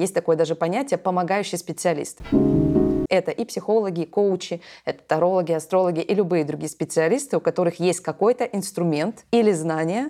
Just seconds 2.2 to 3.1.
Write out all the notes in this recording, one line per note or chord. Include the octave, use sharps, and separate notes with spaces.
C#3 G#3 D#4 F#4
D#2
C#3 G#3 D#4 F#4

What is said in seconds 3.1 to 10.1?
Это и психологи, и коучи, это тарологи, астрологи и любые другие специалисты, у которых есть какой-то инструмент или знание.